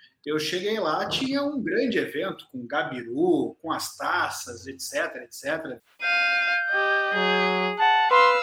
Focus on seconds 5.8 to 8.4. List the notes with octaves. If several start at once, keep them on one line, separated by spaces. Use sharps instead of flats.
F5 G6 D#7
G4 D#5
F#3 G#4
F#5 A5
B4 F5 C6 E6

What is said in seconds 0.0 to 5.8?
Eu cheguei lá, tinha um grande evento com Gabiru, com as taças, etc, etc.